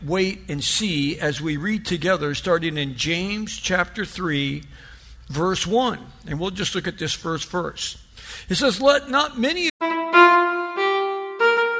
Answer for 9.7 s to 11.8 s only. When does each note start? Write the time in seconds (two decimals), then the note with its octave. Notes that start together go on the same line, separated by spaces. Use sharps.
9.81 E4
10.13 F4
10.76 G4
11.39 A#4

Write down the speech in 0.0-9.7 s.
wait and see, as we read together, starting in James chapter 3, verse 1. And we'll just look at this first verse. It says, Let not many